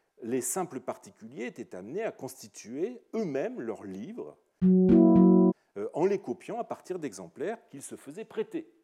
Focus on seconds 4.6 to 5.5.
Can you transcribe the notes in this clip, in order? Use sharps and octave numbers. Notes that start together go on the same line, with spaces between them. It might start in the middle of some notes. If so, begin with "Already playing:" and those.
F#3
A#3 E4
F#3